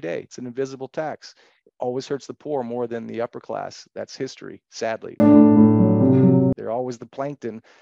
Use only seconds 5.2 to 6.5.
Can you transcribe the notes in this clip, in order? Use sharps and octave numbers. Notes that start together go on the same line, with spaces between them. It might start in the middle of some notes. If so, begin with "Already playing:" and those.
Already playing: A2 D4
A2
A2
F#3
C3
F#3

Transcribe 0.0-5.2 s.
day. It's an invisible tax. It always hurts the poor more than the upper class. That's history, sadly.